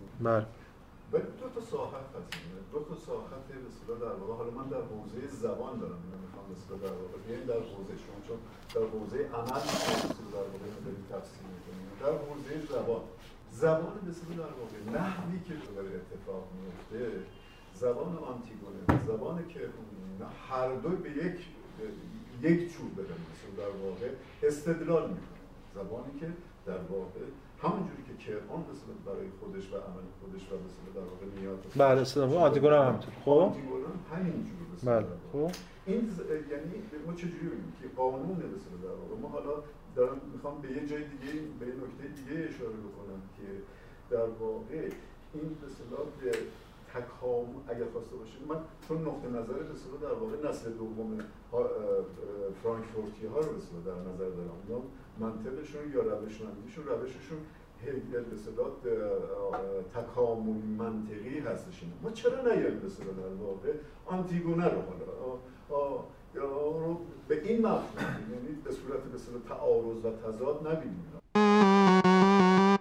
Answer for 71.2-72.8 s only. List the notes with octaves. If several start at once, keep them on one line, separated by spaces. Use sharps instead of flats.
G#3
G3
F#3
F#3
G3
F#3
G3